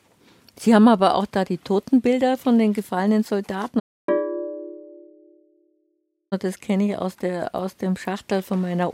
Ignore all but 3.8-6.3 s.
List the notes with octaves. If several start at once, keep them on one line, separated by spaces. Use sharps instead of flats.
D#4 F4 G#4 D5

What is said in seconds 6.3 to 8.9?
und das kenne ich aus, der, aus dem Schachtel von meiner